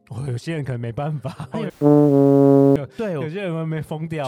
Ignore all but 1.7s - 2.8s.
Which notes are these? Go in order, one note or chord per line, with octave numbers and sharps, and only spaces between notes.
D3
C#3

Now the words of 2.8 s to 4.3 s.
对，有些人会没疯掉哦。